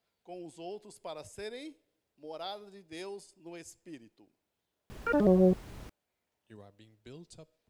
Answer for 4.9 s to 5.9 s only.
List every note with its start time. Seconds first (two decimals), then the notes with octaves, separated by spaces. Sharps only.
5.07 A#4
5.13 D4
5.20 G#3
5.27 F#3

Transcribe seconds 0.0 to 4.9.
com os outros para serem morada de Deus no Espírito.